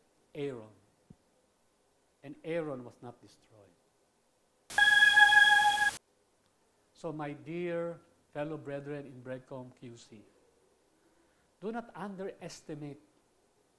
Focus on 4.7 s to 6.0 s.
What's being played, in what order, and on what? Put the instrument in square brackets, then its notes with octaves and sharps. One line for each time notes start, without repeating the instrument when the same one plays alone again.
[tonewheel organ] G#5 G#6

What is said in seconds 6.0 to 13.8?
So, my dear fellow brethren in Breadcom QC, do not underestimate